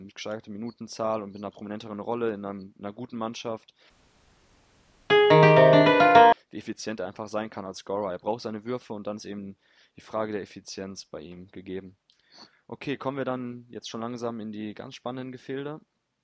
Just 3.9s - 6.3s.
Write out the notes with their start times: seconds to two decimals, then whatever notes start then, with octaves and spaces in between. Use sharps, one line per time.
5.10 G#4
5.30 D#3
5.43 G4
5.56 C3
5.73 D4
5.86 B4
6.00 F4
6.15 A#3